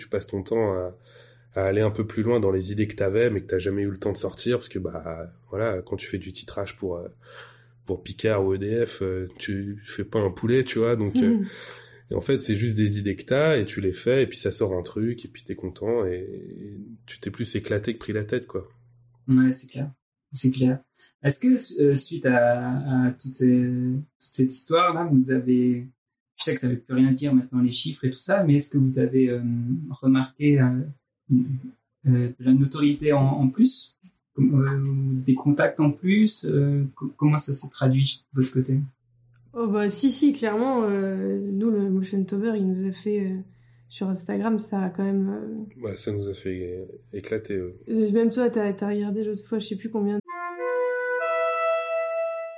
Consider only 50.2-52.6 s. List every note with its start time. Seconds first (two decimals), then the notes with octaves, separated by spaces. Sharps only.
50.28 F4
50.59 B4
51.21 E5